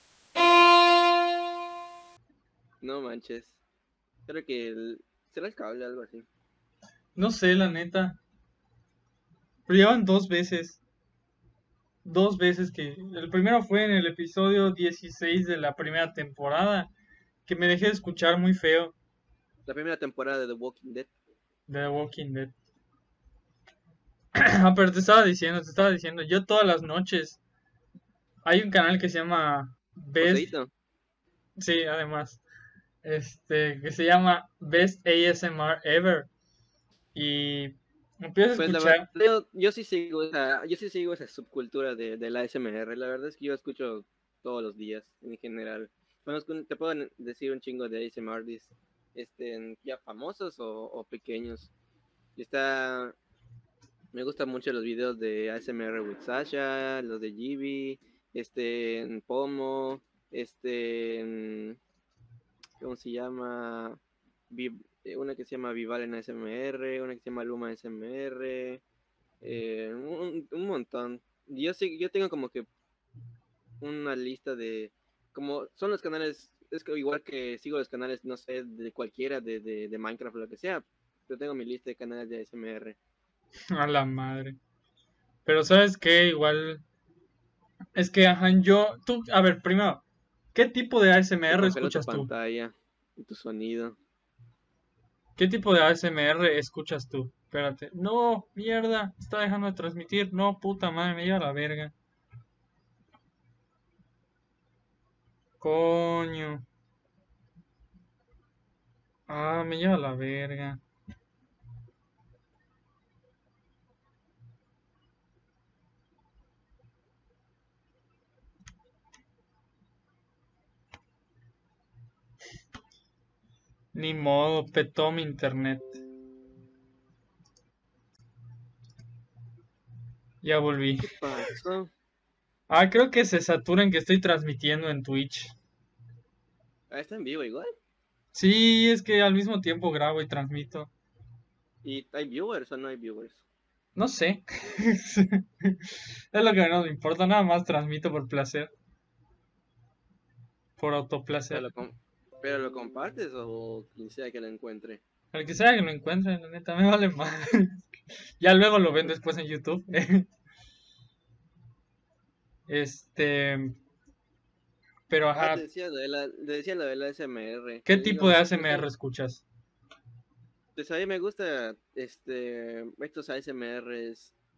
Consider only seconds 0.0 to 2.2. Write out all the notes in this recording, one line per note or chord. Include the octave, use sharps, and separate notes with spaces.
F4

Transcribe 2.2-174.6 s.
No manches. Creo que el... será el cable o algo así. No sé, la neta. Pero llevan dos veces. Dos veces que... El primero fue en el episodio 16 de la primera temporada. Que me dejé de escuchar muy feo. La primera temporada de The Walking Dead. De The Walking Dead. Ah, pero te estaba diciendo, te estaba diciendo. Yo todas las noches... Hay un canal que se llama Best... Joseito. Sí, además. Este, que se llama Best ASMR Ever. Y empiezo a Pues la escuchar. verdad, yo, yo sí sigo esa, yo sí sigo esa subcultura de, de la ASMR. La verdad es que yo escucho todos los días en general. Te puedo decir un chingo de ASMR este, ya famosos o, o pequeños. Y está, me gustan mucho los videos de ASMR with Sasha, los de Gibi, este, en Pomo, este, en- ¿cómo se llama? Eh, una que se llama Vival en ASMR, una que se llama Luma ASMR, eh, un, un montón. Yo sí, yo tengo como que una lista de, como son los canales, es que igual que sigo los canales, no sé, de cualquiera, de, de, de Minecraft o lo que sea, pero tengo mi lista de canales de ASMR. A la madre. Pero sabes qué, igual. Es que, ajá, yo. Tú, a ver, primero, ¿qué tipo de ASMR tu escuchas tú? pantalla y tu sonido. ¿Qué tipo de ASMR escuchas tú? Espérate. No, mierda, está dejando de transmitir. No, puta madre, me lleva la verga. Coño. Ah, me lleva la verga. Ni modo, petó mi internet. Ya volví. ¿Qué pasó? Ah, creo que se saturan que estoy transmitiendo en Twitch. Ah, está en vivo igual. Sí, es que al mismo tiempo grabo y transmito. ¿Y hay viewers o no hay viewers? No sé. Es lo que menos me importa, nada más transmito por placer. Por ¿Pero autoplacer. lo, com- ¿Pero lo compartes o quien sea que lo encuentre? El que sea que lo encuentre, la neta, me vale más. Ya luego lo ven después en YouTube. Este. Pero Ah, ajá, te decía lo de la, te decía lo de la ASMR. ¿qué tipo de ASMR escuchas? Pues a mí me gusta este, estos ASMRs